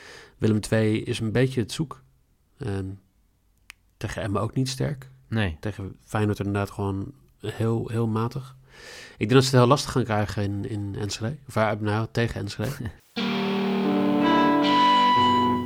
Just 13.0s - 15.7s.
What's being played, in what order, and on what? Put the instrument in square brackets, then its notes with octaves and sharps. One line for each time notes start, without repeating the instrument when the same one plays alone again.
[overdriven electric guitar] G3 A#3
[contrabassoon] D3
[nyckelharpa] E4
[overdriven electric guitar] G3 B3 [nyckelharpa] B5
[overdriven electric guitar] B1 G2 [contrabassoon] B2